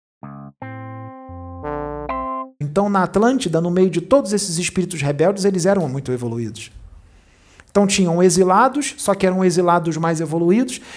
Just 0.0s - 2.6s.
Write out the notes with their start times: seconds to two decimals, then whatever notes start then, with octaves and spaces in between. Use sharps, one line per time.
0.23 C#2
0.62 A2 C4
1.29 F2
1.64 A#1 D3
2.09 C4 E5 C6